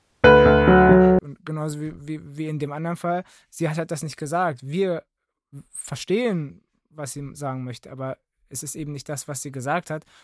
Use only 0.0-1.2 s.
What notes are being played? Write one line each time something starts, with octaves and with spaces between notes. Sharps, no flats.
D2 B4
D2
F#3
F#3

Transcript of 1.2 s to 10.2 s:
Und genauso wie, wie, wie in dem anderen Fall, sie hat halt das nicht gesagt. Wir verstehen, was sie sagen möchte, aber es ist eben nicht das, was sie gesagt hat.